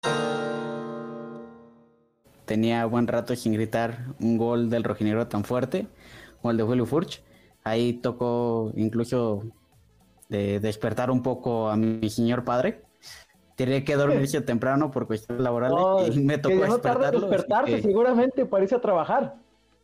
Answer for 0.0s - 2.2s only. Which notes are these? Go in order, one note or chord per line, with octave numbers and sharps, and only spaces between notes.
A#2 D3 D#3 F4 C5 A#5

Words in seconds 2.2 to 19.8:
Tenía buen rato sin gritar un gol del rojinegro tan fuerte, como el de Julio Furch. Ahí tocó incluso de despertar un poco a mi señor padre. Tenía que dormirse temprano por cuestiones laborales y me tocó no tarda en despertarse, seguramente para irse a trabajar.